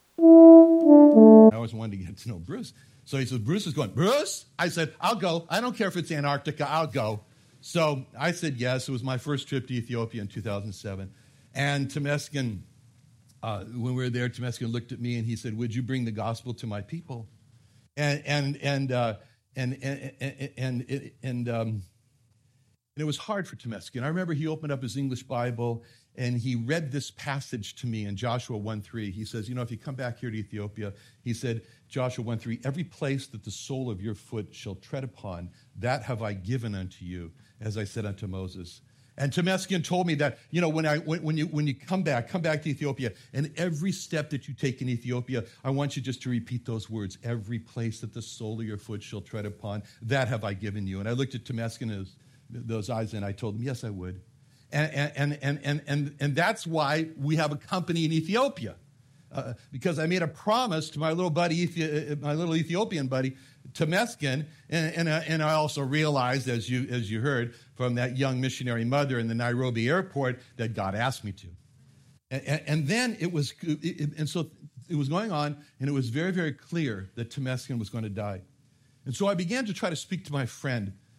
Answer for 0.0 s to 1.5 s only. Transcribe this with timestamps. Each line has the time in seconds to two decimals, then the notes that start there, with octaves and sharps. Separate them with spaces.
0.21 E4
0.85 D4
1.16 A3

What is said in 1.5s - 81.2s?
I always wanted to get to know Bruce. So he said, Bruce is going, Bruce? I said, I'll go. I don't care if it's Antarctica, I'll go. So I said yes. It was my first trip to Ethiopia in 2007. And Temesgen uh, when we were there, Temesgen looked at me and he said, Would you bring the gospel to my people? And, and, and, uh, and, and, and, and, and, um, and it was hard for Temesgen. I remember he opened up his English Bible and he read this passage to me in Joshua 1 3. He says, You know, if you come back here to Ethiopia, he said, Joshua 1 3, every place that the sole of your foot shall tread upon, that have I given unto you, as I said unto Moses. And Temesgen told me that, you know, when, I, when, when, you, when you come back, come back to Ethiopia, and every step that you take in Ethiopia, I want you just to repeat those words. Every place that the sole of your foot shall tread upon, that have I given you. And I looked at Temesgen, those eyes, and I told him, yes, I would. And, and, and, and, and, and that's why we have a company in Ethiopia. Uh, because I made a promise to my little buddy, uh, my little Ethiopian buddy, Temesgen, and, and, uh, and, I also realized, as you, as you heard from that young missionary mother in the Nairobi airport, that God asked me to. And, and then it was, and so it was going on, and it was very, very clear that Temesgen was going to die. And so I began to try to speak to my friend,